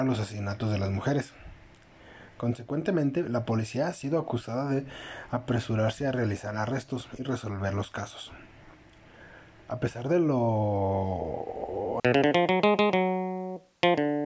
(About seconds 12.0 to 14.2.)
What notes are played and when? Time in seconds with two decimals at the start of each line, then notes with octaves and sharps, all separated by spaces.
12.05 B2
12.14 C#3
12.24 D3
12.34 F3
12.49 F#3
12.63 G#3
12.79 G#3
12.93 F#3
13.83 F3
13.97 D3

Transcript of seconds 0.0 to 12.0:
los asesinatos de las mujeres. Consecuentemente, la policía ha sido acusada de apresurarse a realizar arrestos y resolver los casos a pesar de lo